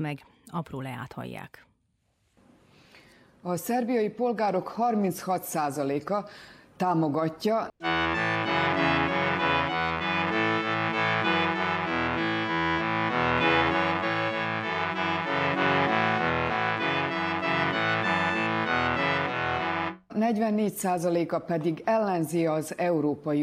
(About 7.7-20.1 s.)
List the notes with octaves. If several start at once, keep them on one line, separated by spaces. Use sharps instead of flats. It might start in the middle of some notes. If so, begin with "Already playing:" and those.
E2 E3 F#5
A2 E3 A5
F#2 C#3 E3 F#5
E2 C#3 E3 E5
F#2 C#3 E3 C#5
E2 C#3 E3 B4
E2 E3 F#5
F#2 E3 B4
A2 E3 A4
A2 E3
A2 E3 A4
F#2 E3 B4
F#2 E3 A4
E2 B2 E4
A2 E3 E4
E2 E3
A2 E3
E2 B2 F#4
E2 C#3 E3 B4
F#2 E3 C#5
A2 E3 C#5
A2 E3
F#2 E3 A4
F#2 E3 E4
F#2 C#3 E3 A4
F#2 C#3 E3 F#4
A2 E3 F#4
E2 B2
A2 E3 F#4
F#2 C#3 E3 B4
F#2 E3 E5
F#2 C#3 E3 E5
A2 E3 F#5
F#2 E3 A5
A2 E3
E2 B2 F#5
F#2 C#3 E3 E5
B2 F#4
E2
F#2 E3